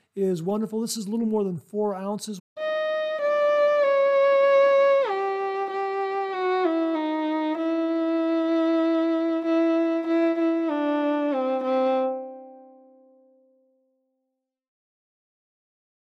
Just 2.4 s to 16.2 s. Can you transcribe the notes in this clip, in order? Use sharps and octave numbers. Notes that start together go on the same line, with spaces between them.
D#5
D5
C#5
G4
G4
F#4
E4
D#4
E4
E4
E4
E4
D4
C4
C4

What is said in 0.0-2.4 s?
is wonderful. This is a little more than four ounces.